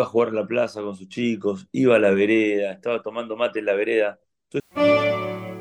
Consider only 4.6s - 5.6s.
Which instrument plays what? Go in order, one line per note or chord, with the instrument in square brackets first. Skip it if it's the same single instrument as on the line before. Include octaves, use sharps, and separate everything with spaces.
[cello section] A2 F#3 D4 D5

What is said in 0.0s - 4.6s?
a jugar a la plaza con sus chicos, iba a la vereda, estaba tomando mate en la vereda, todo